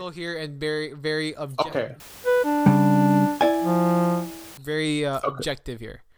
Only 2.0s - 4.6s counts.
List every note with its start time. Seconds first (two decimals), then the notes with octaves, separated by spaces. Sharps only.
2.26 B4
2.45 D4
2.66 C#3 G3
3.41 E4 D5 G#5
3.62 F3